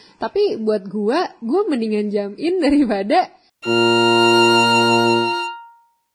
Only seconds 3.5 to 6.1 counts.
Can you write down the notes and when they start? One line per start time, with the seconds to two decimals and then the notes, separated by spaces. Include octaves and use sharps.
3.67 A#2 F4 A#5 F6